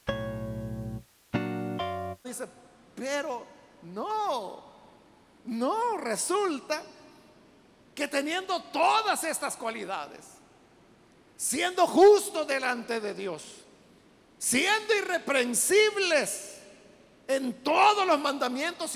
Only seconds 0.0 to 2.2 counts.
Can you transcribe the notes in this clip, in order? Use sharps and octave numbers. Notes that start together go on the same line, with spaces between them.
B1 A2 C#5
A#2 F#3 A#3 D4 F#4
F#2 F#4 D5 F5 C6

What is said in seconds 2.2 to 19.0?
dice, pero no, no, resulta que teniendo todas estas cualidades, siendo justos delante de Dios, siendo irreprensibles en todos los mandamientos